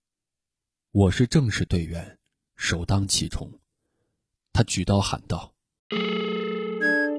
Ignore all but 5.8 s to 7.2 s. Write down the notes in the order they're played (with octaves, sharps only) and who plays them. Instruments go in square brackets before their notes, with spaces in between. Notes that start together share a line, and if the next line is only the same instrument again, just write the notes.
[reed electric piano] F#3 A3 [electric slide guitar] G#4 A4
[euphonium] D4 [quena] G#6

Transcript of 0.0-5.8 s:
我是正式队员，首当其冲。他举刀喊道